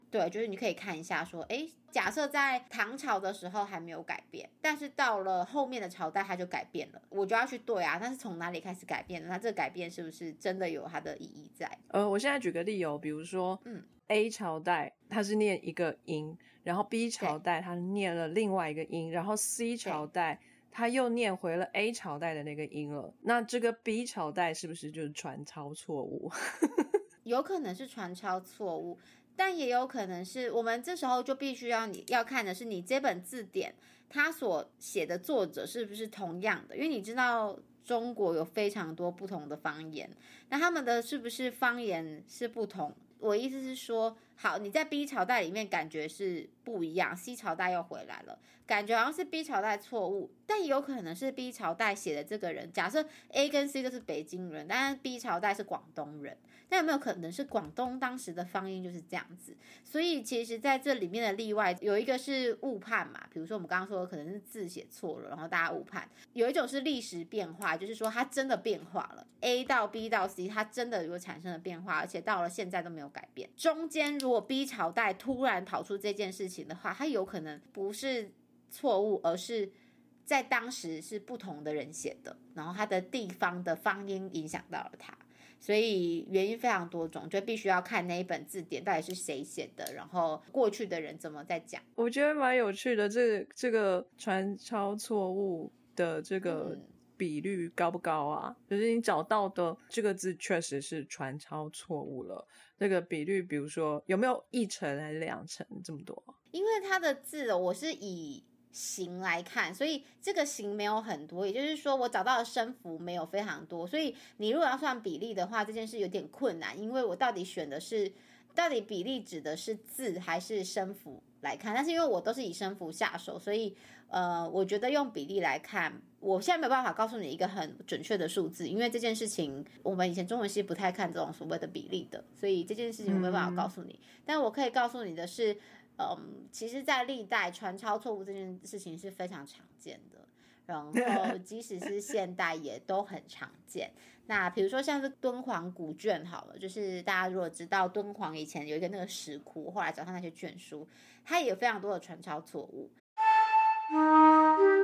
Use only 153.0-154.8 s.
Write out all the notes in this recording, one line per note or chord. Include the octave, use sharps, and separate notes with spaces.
A5
D#4
G4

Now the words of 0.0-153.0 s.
对，就是你可以看一下，说，哎，假设在唐朝的时候还没有改变，但是到了后面的朝代它就改变了，我就要去对啊，但是从哪里开始改变的？那这个改变是不是真的有它的意义在？呃，我现在举个例哦，比如说，嗯，A 朝代它是念一个音，然后 B 朝代它念了另外一个音，然后 C 朝代它又念回了 A 朝代的那个音了，那这个 B 朝代是不是就是传抄错误？有可能是传抄错误，但也有可能是我们这时候就必须要你要看的是你这本字典它所写的作者是不是同样的，因为你知道中国有非常多不同的方言，那他们的是不是方言是不同？我意思是说，好，你在 B 朝代里面感觉是不一样，C 朝代又回来了，感觉好像是 B 朝代错误，但有可能是 B 朝代写的这个人。假设 A 跟 C 都是北京人，但是 B 朝代是广东人，那有没有可能是广东当时的方音就是这样子？所以其实在这里面的例外有一个是误判嘛，比如说我们刚刚说可能是字写错了，然后大家误判；有一种是历史变化，就是说它真的变化了，A 到 B 到 C 它真的有产生了变化，而且到了现在都没有改变。中间如果 B 朝代突然跑出这件事情的话，它有可能不是 错误，而是在当时是不同的人写的，然后他的地方的方音影响到了他。所以原因非常多种，就必须要看那一本字典到底是谁写的，然后过去的人怎么在讲。我觉得蛮有趣的，这个这个传抄错误的这个比率高不高啊？就是你找到的这个字确实是传抄错误了，这个比率，比如说有没有一成还是两成这么多？因为它的字，我是以。形来看，所以这个形没有很多，也就是说我找到的声符没有非常多，所以你如果要算比例的话，这件事有点困难，因为我到底选的是到底比例指的是字还是声符？来看，但是因为我都是以声符下手，所以呃，我觉得用比例来看，我现在没有办法告诉你一个很准确的数字，因为这件事情我们以前中文系不太看这种所谓的比例的，所以这件事情我没有办法告诉你，但我可以告诉你的是。嗯，其实，在历代传抄错误这件事情是非常常见的，然后即使是现代也都很常见。那比如说像是敦煌古卷好了，就是大家如果知道敦煌以前有一个那个石窟，后来找到那些卷书，它也有非常多的传抄错误。